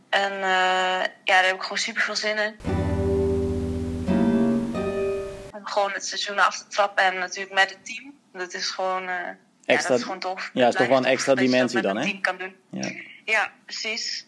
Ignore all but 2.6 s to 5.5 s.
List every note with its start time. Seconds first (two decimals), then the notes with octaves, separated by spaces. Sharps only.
2.64 E2 G2 D4 G4
4.07 C#3 A3 A#3 D#4 E4 G4
4.75 G4 D5 D#5